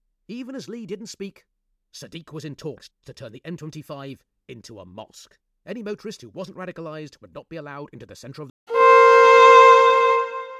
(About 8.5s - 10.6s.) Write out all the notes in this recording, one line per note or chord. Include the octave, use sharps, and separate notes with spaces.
A#4 C5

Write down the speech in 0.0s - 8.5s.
Even as Lee didn't speak, Sadiq was in talks to turn the M25 into a mosque. Any motorist who wasn't radicalised would not be allowed into the centre of